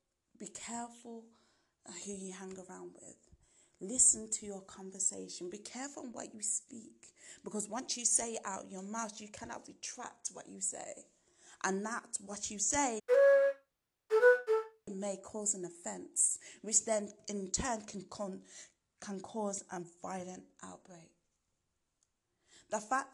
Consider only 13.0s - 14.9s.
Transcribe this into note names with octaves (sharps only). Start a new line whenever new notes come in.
B4
C#5
A4
B4
A4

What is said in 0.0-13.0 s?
be careful who you hang around with. Listen to your conversation. Be careful on what you speak. Because once you say it out your mouth, you cannot retract what you say. And that what you say